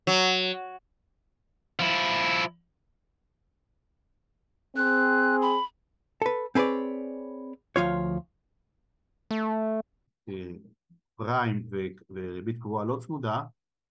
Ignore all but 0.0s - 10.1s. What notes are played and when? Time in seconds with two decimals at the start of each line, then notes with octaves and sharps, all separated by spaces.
0.07 F#3
1.79 F3 E4
4.76 C4 G#4 F#6
5.42 B5
6.22 A4 B4
6.55 C4 G#4 B4 C#5 D5
7.76 D2 F3 F4 C#5
9.31 A3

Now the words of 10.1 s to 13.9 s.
אה, פריים וריבית קבועה לא צמודה